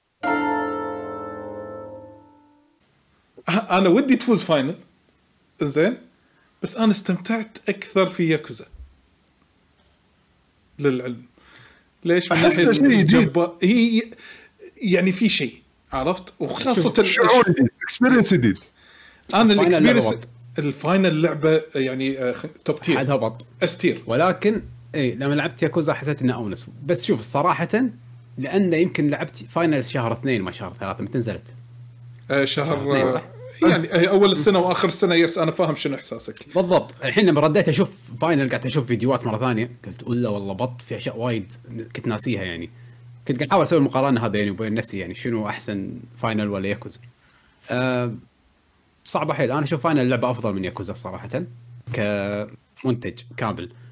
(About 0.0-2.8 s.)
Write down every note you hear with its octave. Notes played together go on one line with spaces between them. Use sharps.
E2 G#2 D4 E4 A4 C5 F5 A#5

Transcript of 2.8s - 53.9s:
أنا ودي تفوز Final. زين بس أنا استمتعت أكثر في ياكوزا. للعلم. ليش؟ ناحية شيء جديد. هي يعني في شيء. عرفت؟ وخاصة شعور جديد experience جديد. أنا ال experience. ال Final لعبة يعني آه، خ- top tier حد هبط استير ولكن اي لما لعبت ياكوزا حسيت إنه أونس. بس شوف صراحة لأن يمكن لعبت Final شهر اثنين ما شهر ثلاثة متى نزلت؟ آه، شهر آه، صح؟ يعني آه، أول السنة وآخر السنة yes أنا فاهم شنو إحساسك. بالضبط. الحين لما رديت أشوف Final قاعد أشوف فيديوهات مرة ثانية قلت ولا والله بط في أشياء وايد كنت ناسيها يعني. كنت قاعد أحاول أسوي المقارنة هذا يعني وبين نفسي يعني شنو أحسن Final ولا ياكوزا أه صعبه حيل. أنا أشوف Final لعبة أفضل من ياكوزا صراحة كمنتج كامل.